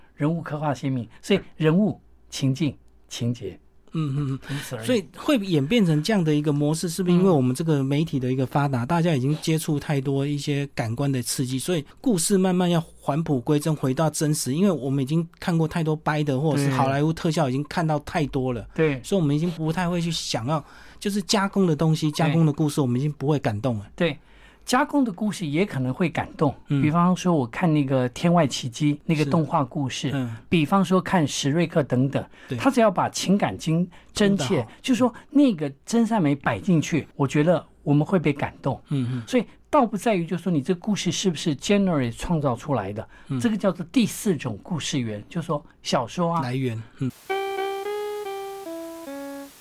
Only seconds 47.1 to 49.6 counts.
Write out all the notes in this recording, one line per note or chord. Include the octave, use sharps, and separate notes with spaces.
G4
G4
G#4
G4
E4
C#4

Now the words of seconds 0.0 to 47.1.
人物刻画鲜明，所以人物、情境、情节，嗯嗯。所以会演变成这样的一个模式，是不是因为我们这个媒体的一个发达，大家已经接触太多一些感官的刺激，所以故事慢慢要返璞归真，回到真实。因为我们已经看过太多掰的，或者是好莱坞特效已经看到太多了，对。所以我们已经不太会去想要就是加工的东西、加工的故事，我们已经不会感动了。对，加工的故事也可能会感动。嗯。比方说，我看那个《天外奇迹》那个动画故事，嗯，比方说看史瑞克等等，他只要把情感精真切真的好，就说那个真善美摆进去，我觉得我们会被感动。嗯嗯。所以倒不在于就是说你这故事是不是 generate 创造出来的，嗯。这个叫做第四种故事源，就是说小说啊来源，嗯。